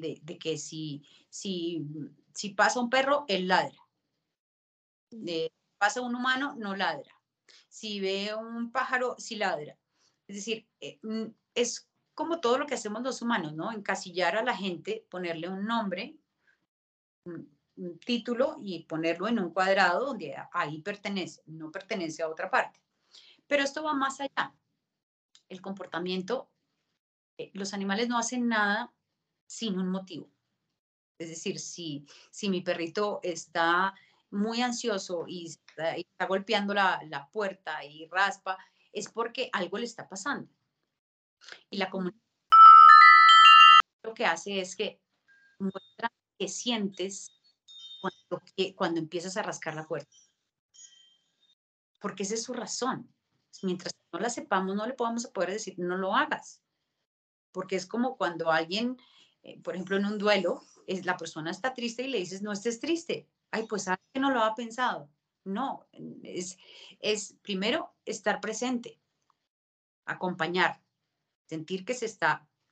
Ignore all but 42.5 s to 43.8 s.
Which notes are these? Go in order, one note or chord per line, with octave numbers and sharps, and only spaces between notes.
E6
D#6
A6
B6
G7
F7
F7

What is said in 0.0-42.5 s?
de, de, que si, si, si pasa un perro, él ladra. De, pasa un humano, no ladra. Si ve un pájaro, sí ladra. Es decir, eh, mm, es como todo lo que hacemos los humanos, ¿no? Encasillar a la gente, ponerle un nombre, un, título y ponerlo en un cuadrado donde ahí pertenece, no pertenece a otra parte. Pero esto va más allá. El comportamiento, eh, los animales no hacen nada sin un motivo. Es decir, si, si mi perrito está muy ansioso y está, golpeando la, la puerta y raspa, es porque algo le está pasando y la comunicación